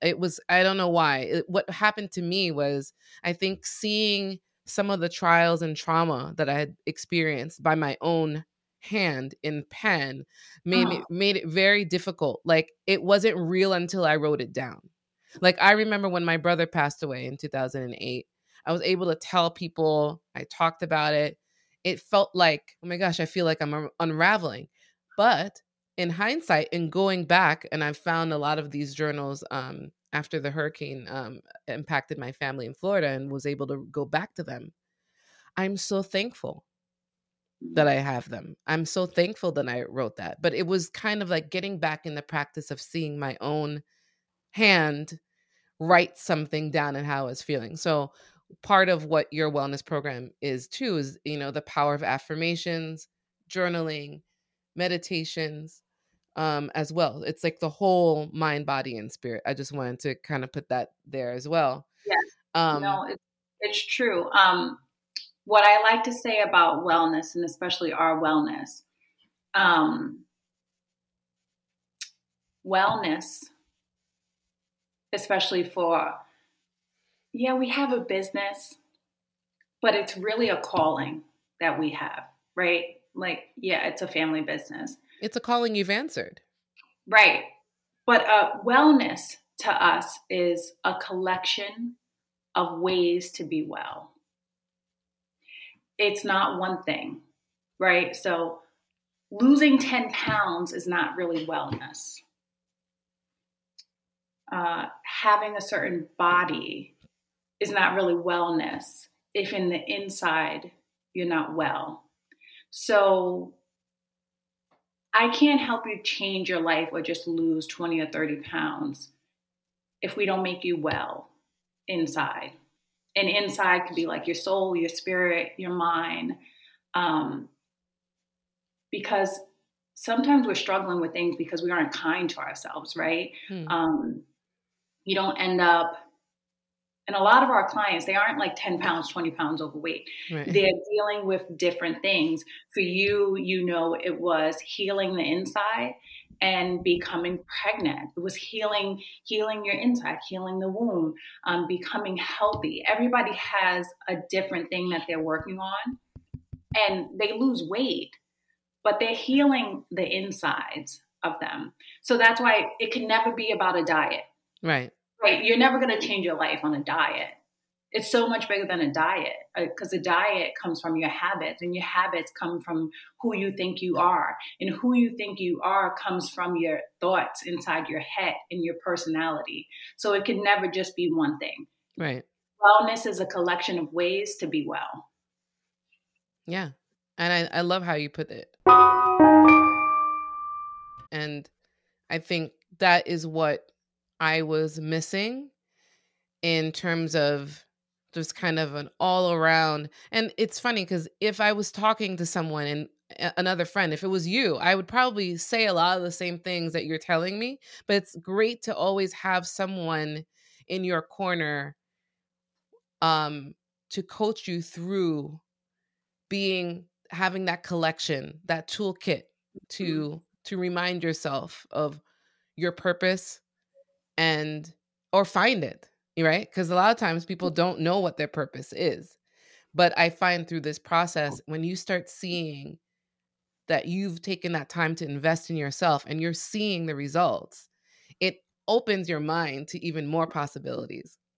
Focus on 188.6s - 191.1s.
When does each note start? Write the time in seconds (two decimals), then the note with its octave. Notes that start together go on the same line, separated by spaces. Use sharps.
188.66 F#4 B5 D#6
189.20 D#4 G#5
189.45 D6 D7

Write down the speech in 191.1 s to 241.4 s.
And I think that is what I was missing in terms of just kind of an all around. And it's funny because if I was talking to someone and another friend, if it was you, I would probably say a lot of the same things that you're telling me. But it's great to always have someone in your corner um, to coach you through being having that collection, that toolkit to mm-hmm. to remind yourself of your purpose and or find it right? Because a lot of times people mm-hmm. don't know what their purpose is. But I find through this oh. process, when you start seeing that you've taken that time to invest in yourself and you're seeing the results, it opens your mind to even more possibilities.